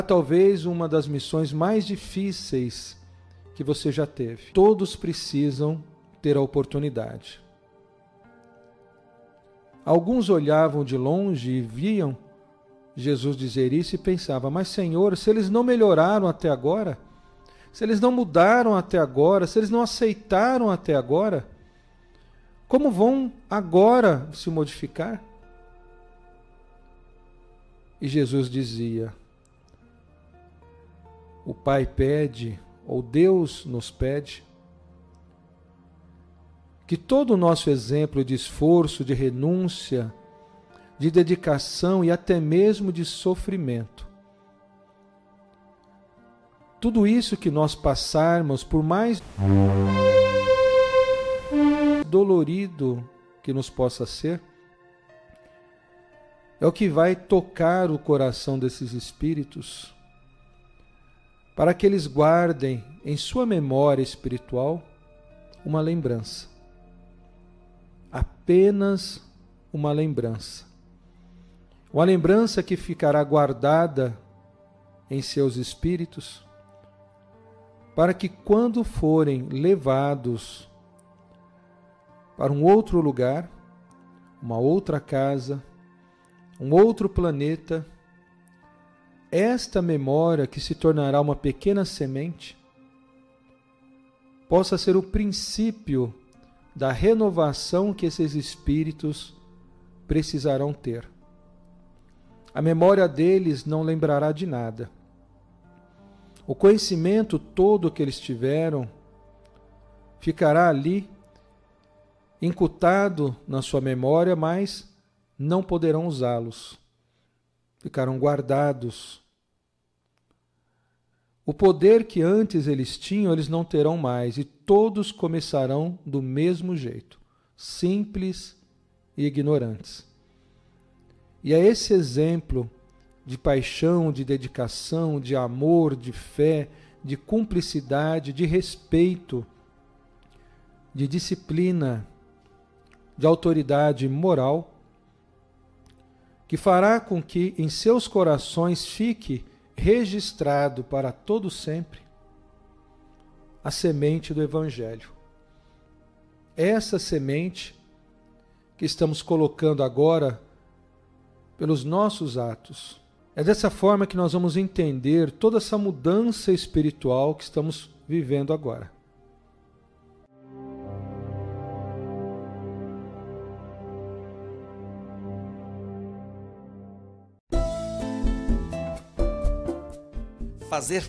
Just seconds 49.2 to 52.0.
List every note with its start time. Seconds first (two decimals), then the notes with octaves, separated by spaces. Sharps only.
49.36 G2
49.83 C5
51.50 D4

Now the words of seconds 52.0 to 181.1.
dolorido que nos possa ser, é o que vai tocar o coração desses espíritos para que eles guardem em sua memória espiritual uma lembrança. Apenas uma lembrança. uma lembrança que ficará guardada em seus espíritos, para que quando forem levados para um outro lugar, uma outra casa, um outro planeta, esta memória que se tornará uma pequena semente possa ser o princípio da renovação que esses espíritos precisarão ter. A memória deles não lembrará de nada. O conhecimento todo que eles tiveram ficará ali incutado na sua memória, mas não poderão usá-los. Ficarão guardados. O poder que antes eles tinham, eles não terão mais, e todos começarão do mesmo jeito, simples e ignorantes. E é esse exemplo de paixão, de dedicação, de amor, de fé, de cumplicidade, de respeito, de disciplina, de autoridade moral, que fará com que em seus corações fique registrado para todo sempre a semente do Evangelho. Essa semente que estamos colocando agora pelos nossos atos. É dessa forma que nós vamos entender toda essa mudança espiritual que estamos vivendo agora. Fazer